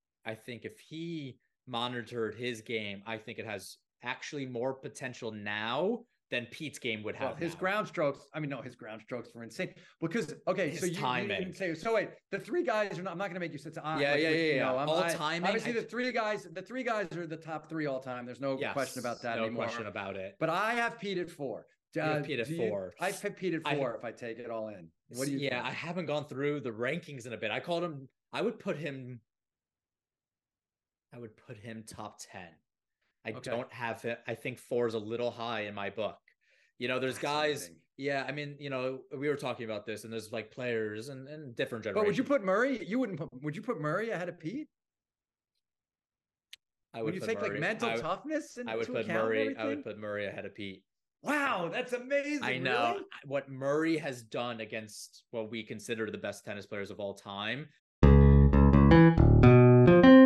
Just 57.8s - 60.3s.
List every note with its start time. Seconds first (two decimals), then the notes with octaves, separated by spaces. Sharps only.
58.03 C#2
58.53 C#2
58.73 C#2
58.91 E3
59.18 D1
59.43 B2
59.87 F3
60.03 C4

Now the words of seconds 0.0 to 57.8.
I think if he monitored his game, I think it has actually more potential now than Pete's game would have. Well, his now. ground strokes. I mean, no, his ground strokes were insane. Because okay, His so you, you timing. didn't say so. Wait, the three guys are not. I'm not going to make you sit. To, Yeah, yeah, yeah, yeah. I'm, All I- timing, Obviously, I- the three guys. The three guys are the top three all time. There's no Yes, question about that no anymore. question about it. But I have Pete at four. Uh, have Pete at do you- four. I have Pete at I- four if I take it all in. What do you? Yeah, think? I haven't gone through the rankings in a bit. I called him. I would put him. I would put him top ten. I Okay. don't have it. I think four is a little high in my book. You know, there's guys. Yeah, I mean, you know, we were talking about this, and there's like players and, and different generations. But would you put Murray? You wouldn't put. Would you put Murray ahead of Pete? I Would you take Murray- like mental I, toughness? Into I would put Murray. I would put Murray ahead of Pete. Wow, that's amazing. I know really? what Murray has done against what we consider the best tennis players of all time